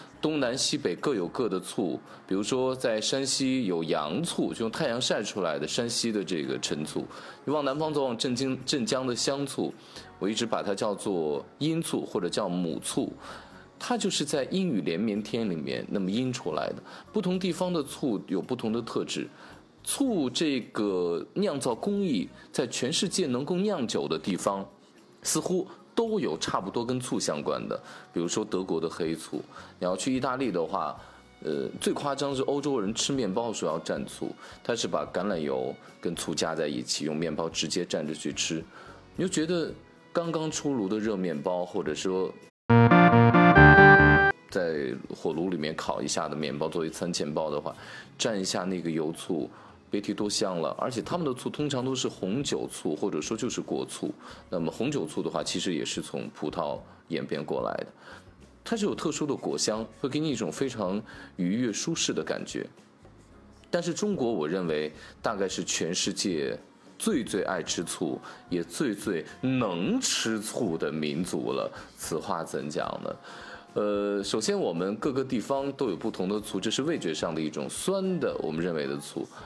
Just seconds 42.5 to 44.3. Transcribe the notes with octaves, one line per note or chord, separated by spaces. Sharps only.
A#2
F3 D4
A#2
F3 D4
D2 G4
D3 G3
D2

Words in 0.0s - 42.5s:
东南西北各有各的醋。比如说，在山西有阳醋，就用太阳晒出来的山西的这个陈醋；你往南方走，往镇京、镇江的香醋，我一直把它叫做阴醋或者叫母醋，它就是在阴雨连绵天里面那么阴出来的。不同地方的醋有不同的特质，醋这个酿造工艺在全世界能够酿酒的地方，似乎。都有差不多跟醋相关的，比如说德国的黑醋。你要去意大利的话，呃，最夸张是欧洲人吃面包的时候要蘸醋，他是把橄榄油跟醋加在一起，用面包直接蘸着去吃。你就觉得刚刚出炉的热面包，或者说